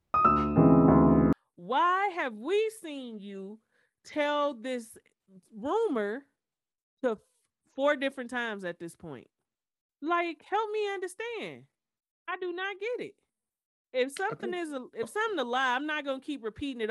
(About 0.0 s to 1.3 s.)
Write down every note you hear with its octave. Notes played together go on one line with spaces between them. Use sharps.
D#6
D2 E6
C#3 E3 G#3 C4
D2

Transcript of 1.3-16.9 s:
why have we seen you tell this rumor to four different times at this point? Like, help me understand. I do not get it. If something think- is a, if something a lie, I'm not gonna keep repeating it